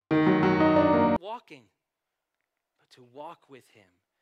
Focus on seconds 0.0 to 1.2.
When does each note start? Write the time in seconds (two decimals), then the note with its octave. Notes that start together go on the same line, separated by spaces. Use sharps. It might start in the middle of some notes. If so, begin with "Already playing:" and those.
0.11 D#3
0.27 F#3
0.43 F#3
0.60 D#4
0.76 D4
0.93 A#3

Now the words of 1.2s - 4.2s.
walking. But to walk with Him